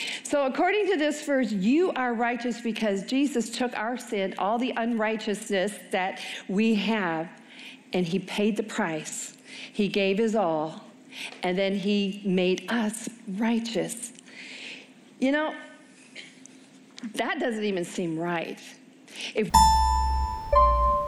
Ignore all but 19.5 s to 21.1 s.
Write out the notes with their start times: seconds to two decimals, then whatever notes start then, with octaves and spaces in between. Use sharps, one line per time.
19.54 C2 A5 B5
20.53 A#1 D5 C6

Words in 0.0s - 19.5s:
So, according to this verse, you are righteous because Jesus took our sin, all the unrighteousness that we have, and He paid the price. He gave His all, and then He made us righteous. You know, that doesn't even seem right. If